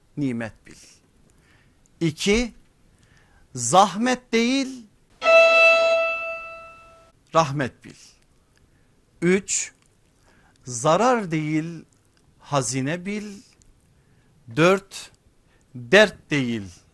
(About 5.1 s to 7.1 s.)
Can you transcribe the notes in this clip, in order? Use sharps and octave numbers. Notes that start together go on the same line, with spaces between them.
E5